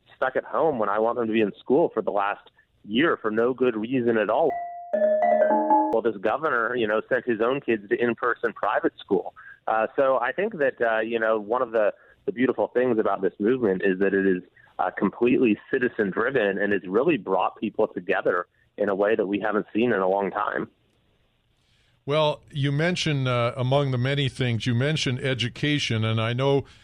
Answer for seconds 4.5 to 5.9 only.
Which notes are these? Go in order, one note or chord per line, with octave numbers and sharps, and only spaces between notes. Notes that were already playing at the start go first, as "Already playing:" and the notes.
Already playing: F5
D#5
D#5
F5
D#5
C#5
D#4
D#4